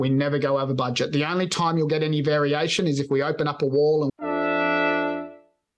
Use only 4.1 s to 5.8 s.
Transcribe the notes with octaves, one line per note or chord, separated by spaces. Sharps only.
F2 D4 E5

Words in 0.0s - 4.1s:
We never go over budget. The only time you'll get any variation is if we open up a wall and